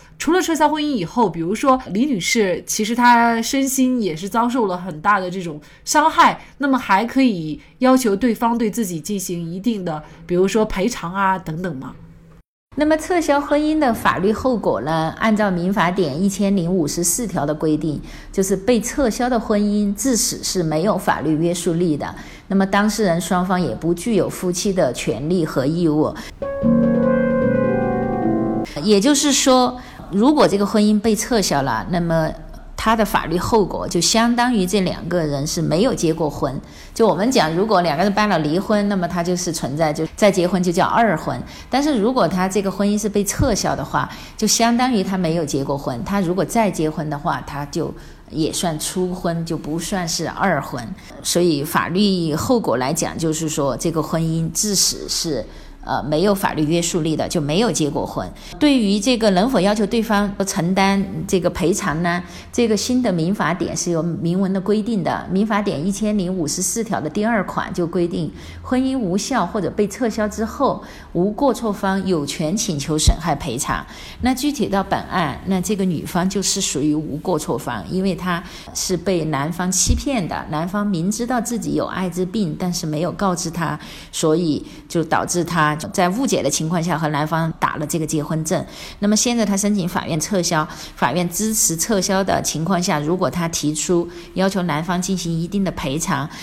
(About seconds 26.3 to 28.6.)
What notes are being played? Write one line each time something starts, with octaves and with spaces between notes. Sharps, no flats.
C#5
D#3 F#3 A#3 C#4 C5
C#5
B4
C5
C5
B2 G#3 C#4 B4
C5
F#4
G4
F#4
G4
F#4
F4
C3 F3 A3 C#4 E4